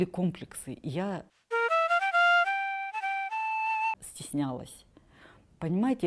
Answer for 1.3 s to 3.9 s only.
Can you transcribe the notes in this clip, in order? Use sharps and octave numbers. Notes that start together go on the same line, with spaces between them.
A#4
E5
F5
G5
F5
G5
A5
G5
A5